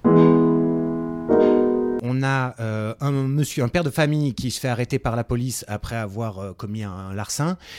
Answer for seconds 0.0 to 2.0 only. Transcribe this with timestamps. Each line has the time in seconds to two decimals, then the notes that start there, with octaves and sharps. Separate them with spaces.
0.04 E3 G#3 B3
1.29 G#3 B3 D#4 F#4 A#4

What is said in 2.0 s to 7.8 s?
On a euh, un monsieur, un père de famille qui se fait arrêter par la police après avoir euh, commis un larcin